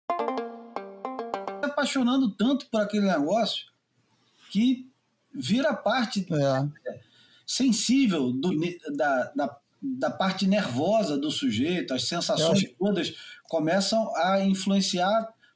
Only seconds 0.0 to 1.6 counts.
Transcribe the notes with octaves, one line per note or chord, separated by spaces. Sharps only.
F4
A#3 D4
C4
A#3
G3
C4
A#3
G3
G3